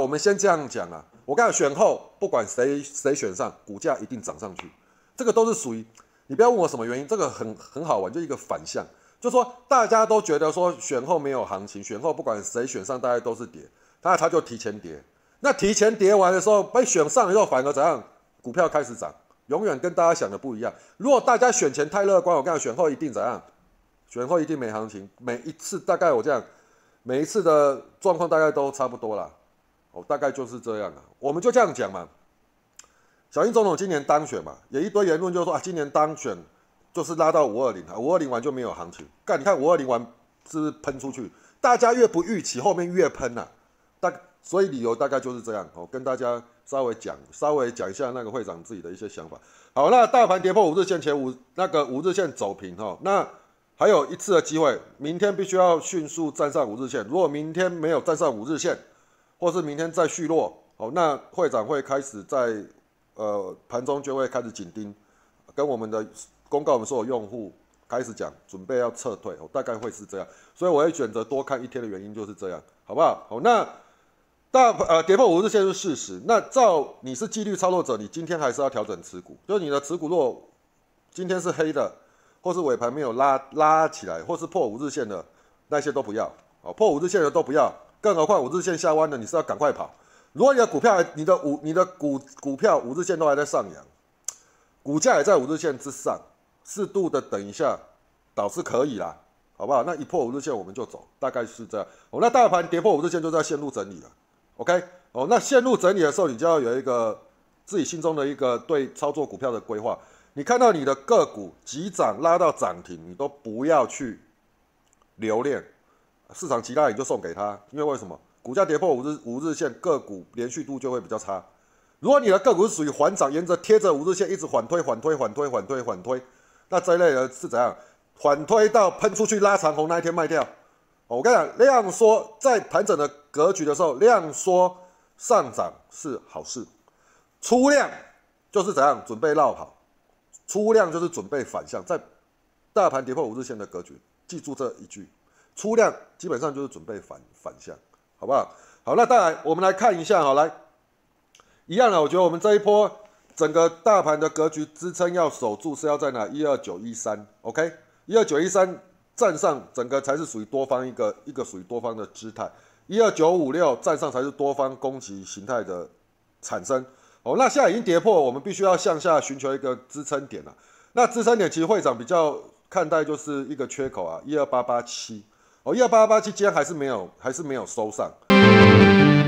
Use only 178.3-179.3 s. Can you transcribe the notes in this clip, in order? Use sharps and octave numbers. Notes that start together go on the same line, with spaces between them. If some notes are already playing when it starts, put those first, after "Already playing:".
Already playing: G3 C4
A2
G2
G3
D3